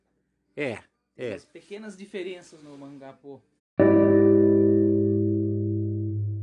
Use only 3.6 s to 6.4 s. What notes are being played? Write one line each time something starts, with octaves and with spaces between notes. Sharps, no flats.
G#2 E4 G4 D5 D#5